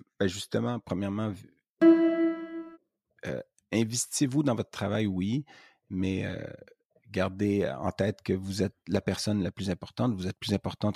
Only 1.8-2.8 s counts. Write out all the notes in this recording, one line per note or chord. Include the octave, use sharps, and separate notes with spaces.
E4